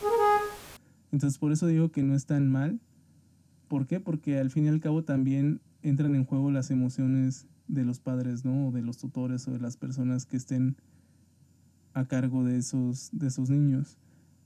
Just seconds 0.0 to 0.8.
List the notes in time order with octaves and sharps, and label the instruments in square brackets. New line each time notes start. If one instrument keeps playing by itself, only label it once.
[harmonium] G#4
A#4
G#4